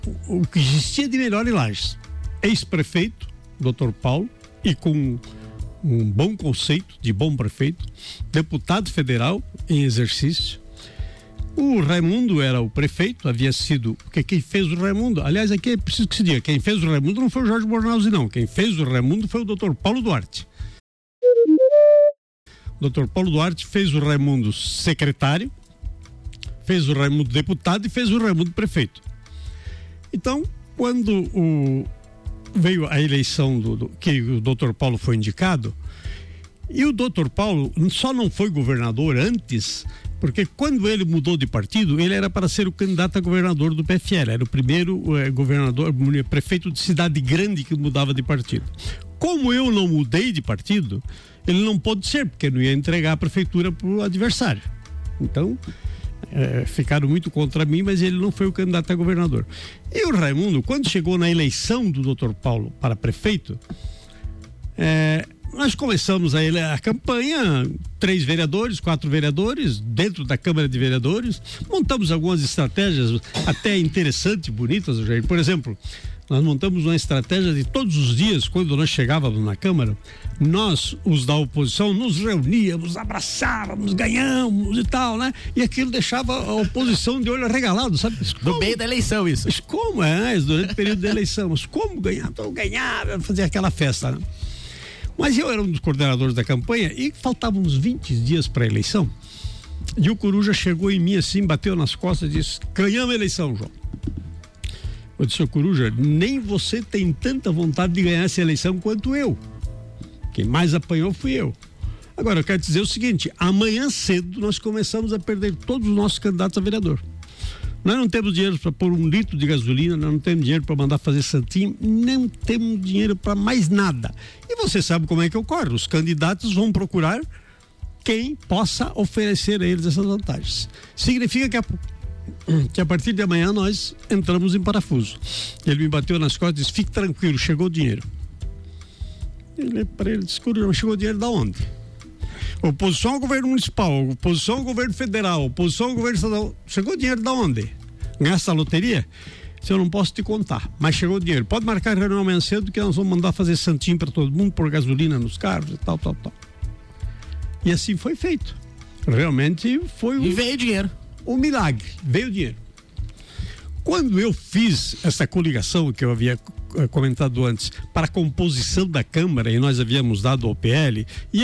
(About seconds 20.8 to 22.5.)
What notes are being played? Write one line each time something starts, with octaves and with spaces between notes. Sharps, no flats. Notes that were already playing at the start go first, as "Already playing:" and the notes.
B4
A#4
D#4
C5
D5